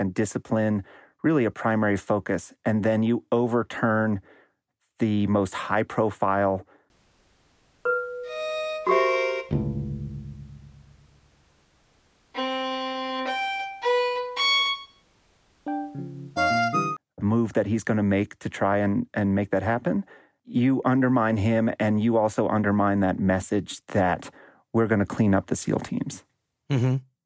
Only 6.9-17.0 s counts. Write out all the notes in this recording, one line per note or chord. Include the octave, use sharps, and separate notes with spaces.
B4
D#5
F#4 G4 A#4 C5 E5
G1 C#2 A2
C4
G5
B4
C#6
D4 G5
C#3 F3
F2 D#4 C#5 F5
A#2
D3 E3 G3 D#6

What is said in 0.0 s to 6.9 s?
and discipline really a primary focus, and then you overturn the most high profile